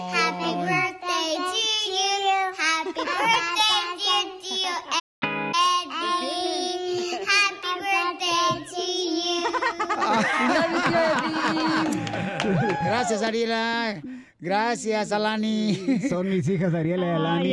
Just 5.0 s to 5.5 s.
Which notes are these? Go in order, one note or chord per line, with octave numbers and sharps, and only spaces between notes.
D#3 G#3 C#4 G#4 B4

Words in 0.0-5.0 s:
Happy birthday to you. Happy birthday, dear tío